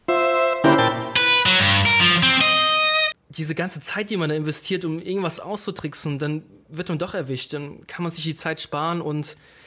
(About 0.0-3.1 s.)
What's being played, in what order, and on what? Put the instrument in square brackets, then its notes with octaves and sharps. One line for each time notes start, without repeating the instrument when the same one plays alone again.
[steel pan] F4 [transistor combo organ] C5 E5
[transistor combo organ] D3 A#3 G4 [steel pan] C#4 E4 C5
[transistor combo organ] A#2 G5 A5
[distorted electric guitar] B4
F#3
G2
A#4
F3
C4
D#5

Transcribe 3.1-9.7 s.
diese ganze Zeit, die man da investiert, um irgendwas auszutricksen, dann wird man doch erwischt. Dann kann man sich die Zeit sparen und